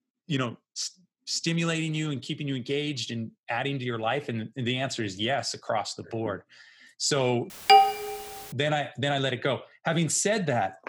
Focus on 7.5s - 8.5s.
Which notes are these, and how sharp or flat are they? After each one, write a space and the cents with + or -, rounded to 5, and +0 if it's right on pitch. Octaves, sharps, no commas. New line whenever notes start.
G#4 +5 G5 +0